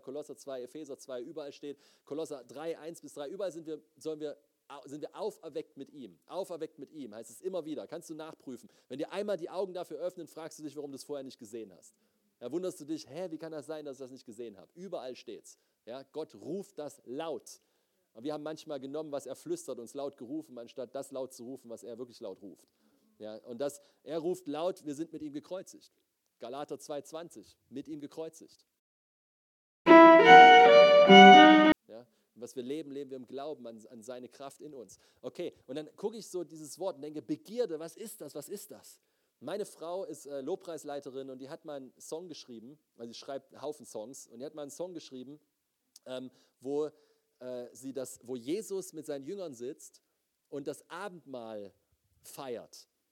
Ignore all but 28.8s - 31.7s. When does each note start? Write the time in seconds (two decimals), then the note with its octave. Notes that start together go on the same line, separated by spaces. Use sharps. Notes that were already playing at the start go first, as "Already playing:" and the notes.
29.86 E4
30.22 A#4 F#5
30.68 D5
31.07 G3 F#5
31.37 D#4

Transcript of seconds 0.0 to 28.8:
Kolosser 2, Epheser 2, überall steht. Kolosser 3, 1 bis 3, überall sind wir, sollen wir sind wir auferweckt mit ihm. Auferweckt mit ihm heißt es immer wieder. Kannst du nachprüfen. Wenn dir einmal die Augen dafür öffnen, fragst du dich, warum du es vorher nicht gesehen hast. Da wunderst du dich, hä, wie kann das sein, dass ich das nicht gesehen habe? Überall steht's. Ja, Gott ruft das laut. Und wir haben manchmal genommen, was er flüstert, uns laut gerufen, anstatt das laut zu rufen, was er wirklich laut ruft. Ja, und das, er ruft laut, wir sind mit ihm gekreuzigt. Galater 2,20, mit ihm gekreuzigt.